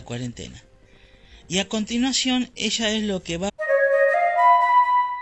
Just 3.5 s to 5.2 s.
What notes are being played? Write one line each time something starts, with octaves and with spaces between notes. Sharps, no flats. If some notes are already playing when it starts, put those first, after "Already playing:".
D#5
C#5
D#5
D#5
F5
B5
B5
B5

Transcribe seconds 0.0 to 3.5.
cuarentena. Y a continuación ella es lo que va